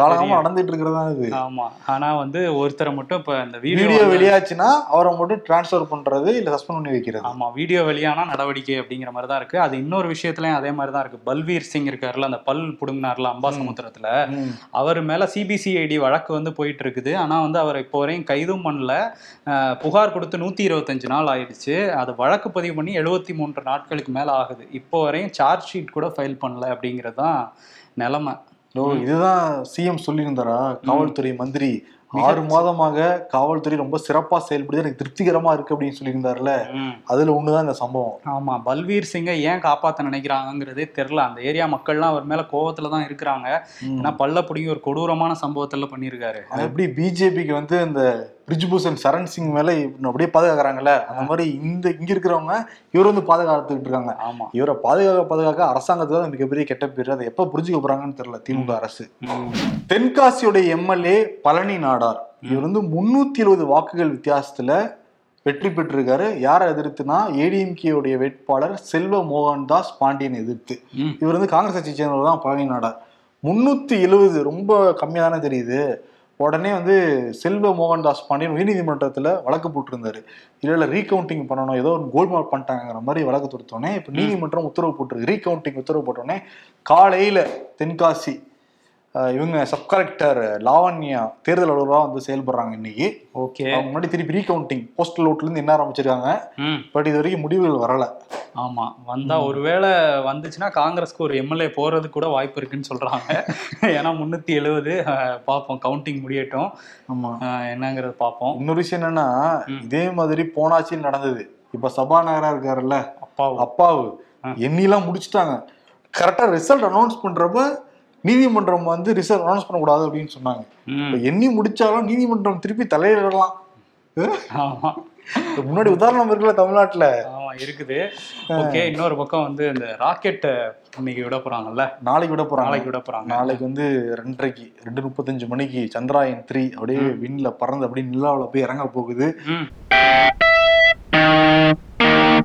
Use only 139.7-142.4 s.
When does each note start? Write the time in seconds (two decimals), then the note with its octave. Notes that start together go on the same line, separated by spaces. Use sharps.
139.92 E5 G5
140.41 E5
141.14 D#3
142.01 D#3 A#3